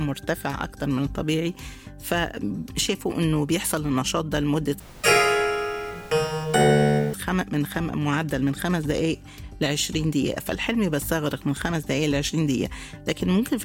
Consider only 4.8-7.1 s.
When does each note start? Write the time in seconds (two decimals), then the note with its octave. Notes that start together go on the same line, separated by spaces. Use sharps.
5.04 E4 F4 G#4 A#4 C#5 D#5
6.12 D#3
6.54 D2 F#5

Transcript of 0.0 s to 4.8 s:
مرتفع أكتر من الطبيعي. فشافوا إنه بيحصل النشاط ده لمدة